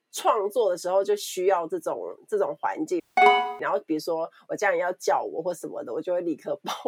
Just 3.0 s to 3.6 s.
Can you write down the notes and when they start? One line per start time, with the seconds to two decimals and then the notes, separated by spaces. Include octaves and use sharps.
3.17 F#5
3.22 G#4
3.26 B5